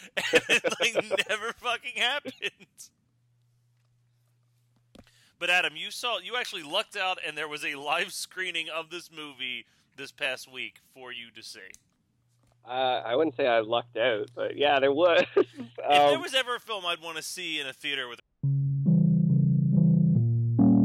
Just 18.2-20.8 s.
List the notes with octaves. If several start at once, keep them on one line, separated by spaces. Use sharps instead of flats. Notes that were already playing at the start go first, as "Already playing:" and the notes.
C#3
E3 G3
C#3
E3 G3
A#2
G3 A#3 C#4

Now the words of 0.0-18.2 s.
And it like never fucking happened. But Adam, you saw, you actually lucked out, and there was a live screening of this movie this past week for you to see. Uh, I wouldn't say I lucked out, but yeah, there was. If there Um, was ever a film I'd want to see in a theater with